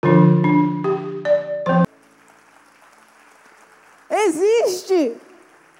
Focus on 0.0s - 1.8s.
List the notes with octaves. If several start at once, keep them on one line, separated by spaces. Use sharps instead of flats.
D3 F3 D4 F4
D4
G4
D5
F3 C4 C5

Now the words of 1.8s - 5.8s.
Existe.